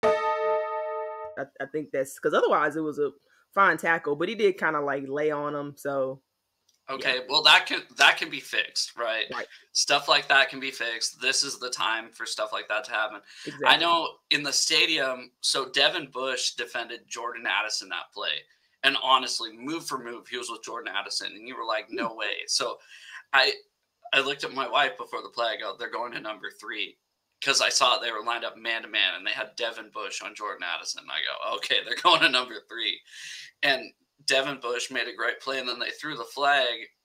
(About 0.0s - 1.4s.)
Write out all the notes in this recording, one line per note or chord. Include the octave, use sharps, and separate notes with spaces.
A4 D#5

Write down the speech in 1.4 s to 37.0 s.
I, I think that's because otherwise it was a fine tackle, but he did kind of like lay on him. So okay, yeah. well that can that can be fixed, right? Right. Stuff like that can be fixed. This is the time for stuff like that to happen. Exactly. I know in the stadium. So Devin Bush defended Jordan Addison that play, and honestly, move for move, he was with Jordan Addison, and you were like, no way. So I I looked at my wife before the play. I go, they're going to number three because I saw they were lined up man to man and they had Devin Bush on Jordan Addison. I go, okay, they're going to number three. And Devin Bush made a great play and then they threw the flag.